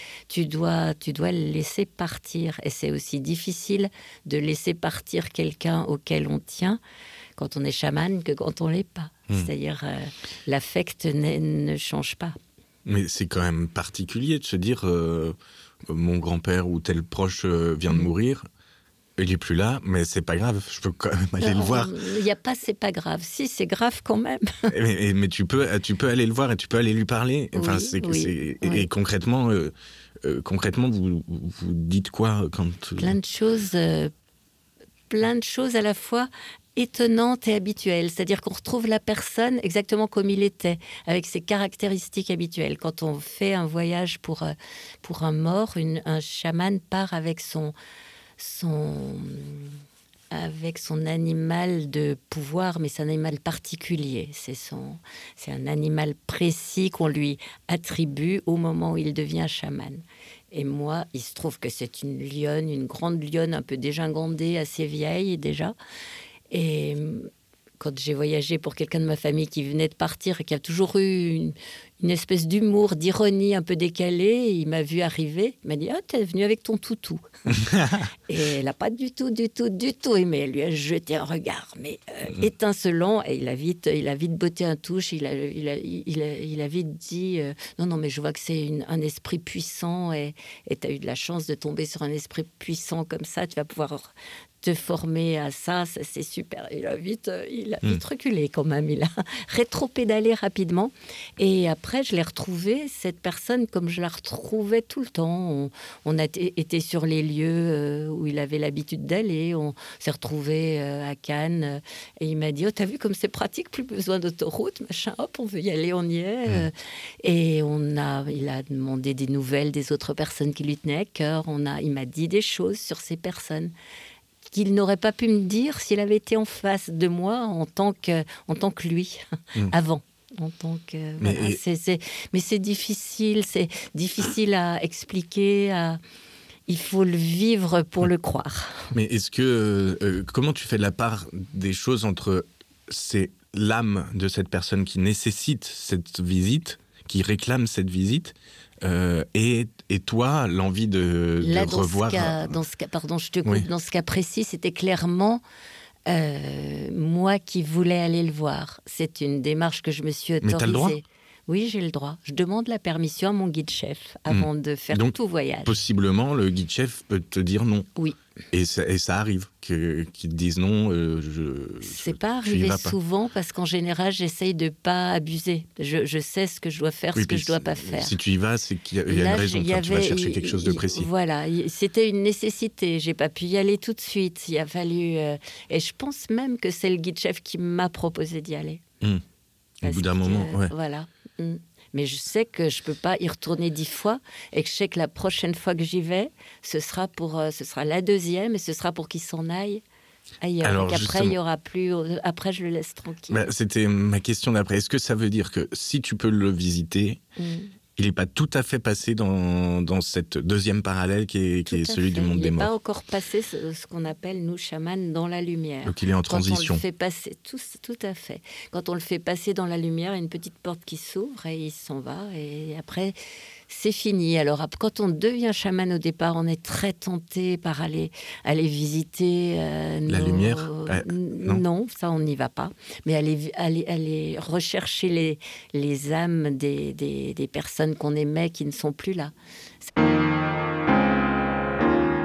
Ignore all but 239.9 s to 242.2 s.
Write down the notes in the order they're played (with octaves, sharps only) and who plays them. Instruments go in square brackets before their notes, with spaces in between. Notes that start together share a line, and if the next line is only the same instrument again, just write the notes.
[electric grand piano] F2 D#3 A#3
C#2 C#3 G#3 C4
D#2 D#3 A#3 C#4 F4